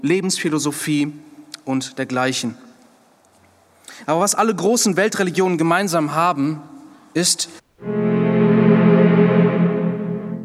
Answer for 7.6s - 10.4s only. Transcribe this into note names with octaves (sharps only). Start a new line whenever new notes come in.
C3 F3 G#3 A3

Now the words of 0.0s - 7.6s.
Lebensphilosophie und dergleichen. Aber was alle großen Weltreligionen gemeinsam haben, ist,